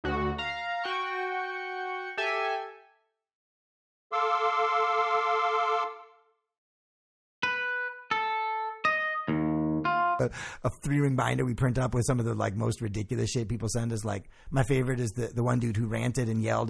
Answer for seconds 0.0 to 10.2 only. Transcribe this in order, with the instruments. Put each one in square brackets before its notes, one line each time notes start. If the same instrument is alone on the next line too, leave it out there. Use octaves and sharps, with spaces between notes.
[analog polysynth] D2 F#4
F5 A#5
F#4 G5 C#6
G4 A4 E5 G#5
[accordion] A4 F5 C6 D6 E6
[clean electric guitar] B4
A4
D#5
D#2
F4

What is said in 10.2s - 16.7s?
a, a three ring binder we print up with some of the like most ridiculous shit people send us. Like my favorite is the the one dude who ranted and yelled